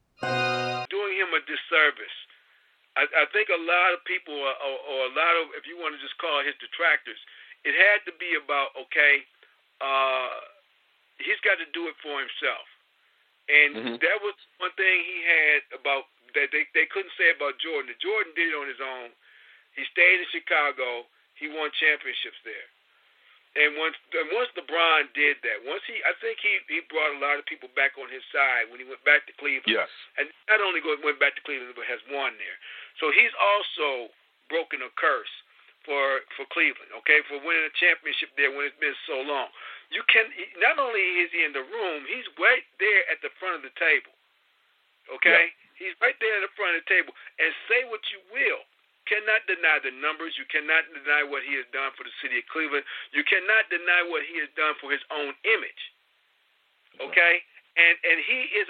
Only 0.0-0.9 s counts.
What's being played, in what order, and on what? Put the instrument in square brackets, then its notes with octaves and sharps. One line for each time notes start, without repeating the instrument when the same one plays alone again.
[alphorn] B2 [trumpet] C5 [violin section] D#5 D#6 F6 [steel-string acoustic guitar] F#5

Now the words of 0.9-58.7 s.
doing him a disservice. I, I think a lot of people, or, or, or a lot of, if you want to just call his detractors, it had to be about okay. Uh, he's got to do it for himself, And mm-hmm. that was one thing he had about that they they couldn't say about Jordan. That Jordan did it on his own. He stayed in Chicago. He won championships there. And once and once LeBron did that, once he, I think he he brought a lot of people back on his side when he went back to Cleveland. Yes. And not only went back to Cleveland, but has won there. So he's also broken a curse for for Cleveland. Okay, for winning a championship there when it's been so long. You can not only is he in the room, he's right there at the front of the table. Okay, he's right there in the front of the table. And say what you will, cannot deny the numbers. You cannot deny what he has done for the city of Cleveland. You cannot deny what he has done for his own image. Okay? And and he is